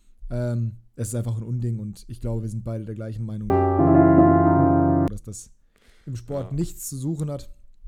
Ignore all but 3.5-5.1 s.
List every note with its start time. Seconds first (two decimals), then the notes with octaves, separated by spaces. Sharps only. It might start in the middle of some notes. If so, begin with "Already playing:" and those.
Already playing: F#2 G4
3.79 C#3 E3 F4
3.87 E4
3.95 F4
4.17 F#2 F4
4.44 D#4
4.57 C#3 E3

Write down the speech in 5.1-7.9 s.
dass das im Sport ja. nichts zu suchen hat.